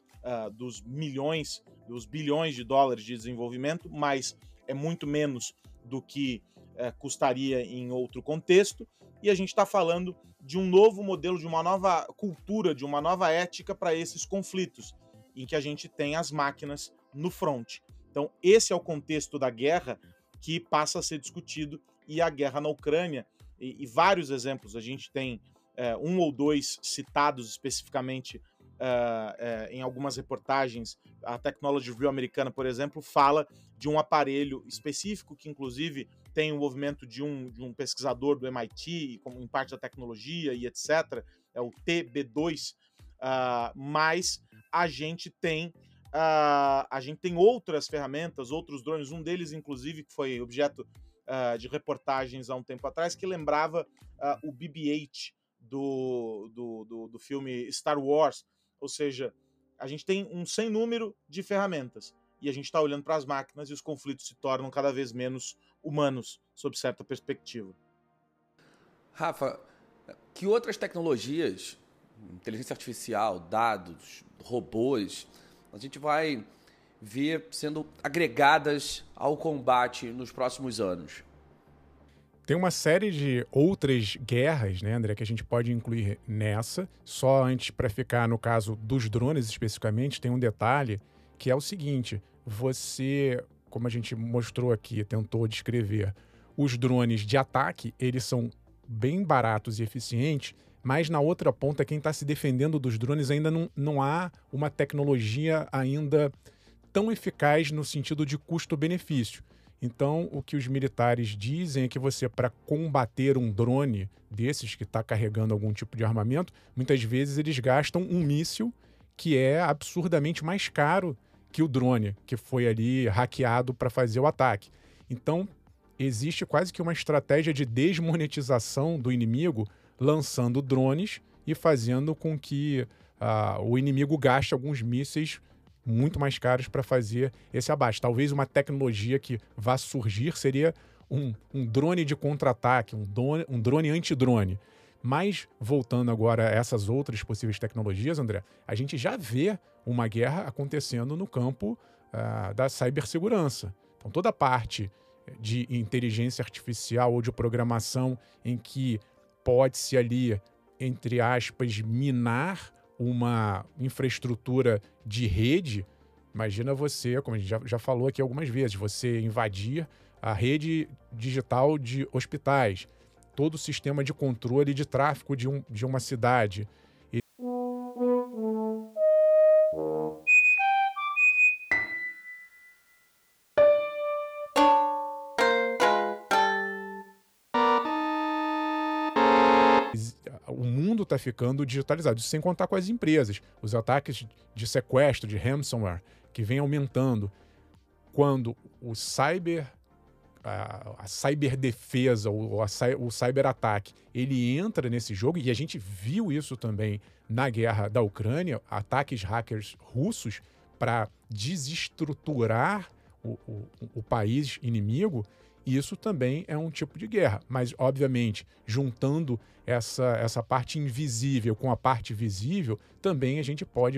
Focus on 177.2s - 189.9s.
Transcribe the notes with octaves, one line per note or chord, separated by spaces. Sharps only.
B3
B3
A3
D#5
D#2
D#7
D#7
G5
D6
D#7
B6
D5
D4 C#5
A#3 C5
G#3 F4 B4
G3 A4
B3 A#4 D5 A#5
D#4 A5
A#3 C#4 G#4 A4 C5 A#5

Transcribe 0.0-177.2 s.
uh, dos milhões, dos bilhões de dólares de desenvolvimento, mas é muito menos do que é, custaria em outro contexto, e a gente está falando de um novo modelo, de uma nova cultura, de uma nova ética para esses conflitos, em que a gente tem as máquinas no front. Então, esse é o contexto da guerra que passa a ser discutido e a guerra na Ucrânia, e, e vários exemplos, a gente tem é, um ou dois citados especificamente Uh, uh, em algumas reportagens, a Technology Review americana, por exemplo, fala de um aparelho específico que, inclusive, tem o envolvimento de um, de um pesquisador do MIT, como em parte da tecnologia e etc. É o TB2, uh, ah, mas a gente tem a gente tem outras ferramentas, outros drones, um deles, inclusive, que foi objeto de reportagens há um tempo atrás, que lembrava o BB-8 do, do, do, do filme Star Wars, ou seja, a gente tem um sem número de ferramentas e a gente está olhando para as máquinas e os conflitos se tornam cada vez menos humanos, sob certa perspectiva. Rafa, que outras tecnologias, inteligência artificial, dados, robôs, a gente vai ver sendo agregadas ao combate nos próximos anos? Tem uma série de outras guerras, né, André, que a gente pode incluir nessa. Só antes, para ficar no caso dos drones especificamente, tem um detalhe que é o seguinte: você, como a gente mostrou aqui, tentou descrever, os drones de ataque, eles são bem baratos e eficientes, mas na outra ponta, quem está se defendendo dos drones ainda não, não há uma tecnologia ainda tão eficaz no sentido de custo-benefício. Então, o que os militares dizem é que você, para combater um drone desses que está carregando algum tipo de armamento, muitas vezes eles gastam um míssil que é absurdamente mais caro que o drone que foi ali hackeado para fazer o ataque. Então, existe quase que uma estratégia de desmonetização do inimigo, lançando drones e fazendo com que uh, o inimigo gaste alguns mísseis muito mais caros para fazer esse abate. Talvez uma tecnologia que vá surgir seria um, um drone de contra-ataque, um drone, um drone anti-drone. Mas, voltando agora a essas outras possíveis tecnologias, André, a gente já vê uma guerra acontecendo no campo uh, da cibersegurança. Então, toda a parte de inteligência artificial ou de programação em que pode-se ali, entre aspas, minar uma infraestrutura de rede, imagina você, como a gente já, já falou aqui algumas vezes, você invadir a rede digital de hospitais, todo o sistema de controle de tráfego de, um, de uma cidade.